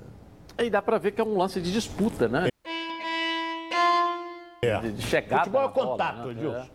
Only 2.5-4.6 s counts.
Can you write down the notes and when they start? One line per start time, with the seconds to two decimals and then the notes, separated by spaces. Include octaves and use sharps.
2.66 E4
3.01 E4
3.71 F4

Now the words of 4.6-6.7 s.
É. De, de chegada. Futebol é na bola, contato, né? Edilson. É.